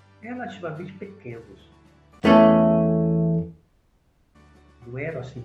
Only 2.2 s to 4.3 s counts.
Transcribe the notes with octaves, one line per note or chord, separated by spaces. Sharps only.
E2 E3 A3 C#4 A4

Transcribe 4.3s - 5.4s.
não eram assim